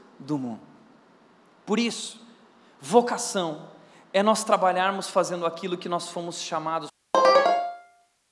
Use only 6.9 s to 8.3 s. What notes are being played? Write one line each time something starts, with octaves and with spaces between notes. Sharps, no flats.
C5
G4
C#5
F5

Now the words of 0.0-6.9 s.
do mundo. Por isso, vocação é nós trabalharmos fazendo aquilo que nós fomos chamados